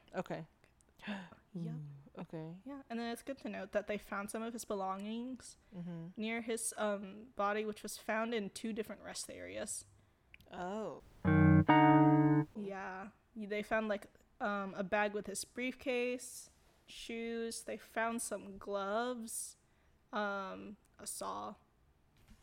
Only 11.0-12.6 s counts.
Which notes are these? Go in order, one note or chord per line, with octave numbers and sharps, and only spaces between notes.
F#2 D#3
D3 D#4 F#5 A#5